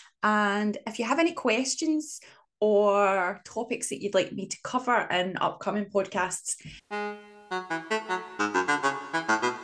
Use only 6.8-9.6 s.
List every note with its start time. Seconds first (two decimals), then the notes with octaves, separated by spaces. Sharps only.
6.91 G#3
7.51 F#3
7.70 E3
7.90 A3
8.09 F#3
8.39 G#2
8.54 F#2
8.68 D3
8.83 C#3
9.13 E3
9.28 A2
9.42 B2